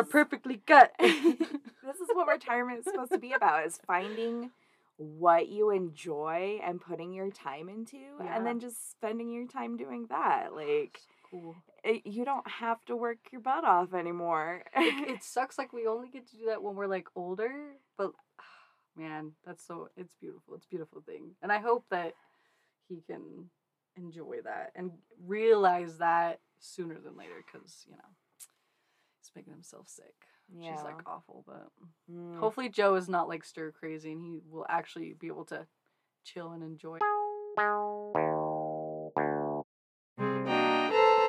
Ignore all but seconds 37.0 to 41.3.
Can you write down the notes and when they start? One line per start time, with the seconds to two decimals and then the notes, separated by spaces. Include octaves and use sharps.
37.01 G#4
37.57 G#3
38.15 D#2
39.17 D2
40.18 C3 G3 C4 G#4
40.47 A#3 D4 F#4 D#5 G5 A#5
40.90 A4 B4 C5 A5 A#5 E6